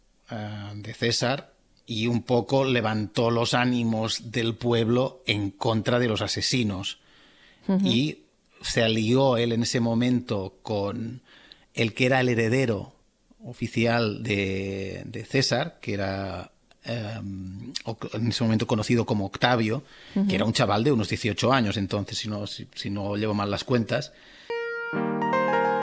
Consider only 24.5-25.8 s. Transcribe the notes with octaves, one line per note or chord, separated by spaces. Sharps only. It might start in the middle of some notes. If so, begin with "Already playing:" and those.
Already playing: A#4
D#3 G3 A#3
A#5
C5 C6
G#5
A#4 A#5
G#5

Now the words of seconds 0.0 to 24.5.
eh, de César y un poco levantó los ánimos del pueblo en contra de los asesinos. Y se alió él en ese momento con el que era el heredero oficial de, de César, que era em, en ese momento conocido como Octavio, que era un chaval de unos 18 años entonces, si no, llevo mal las cuentas.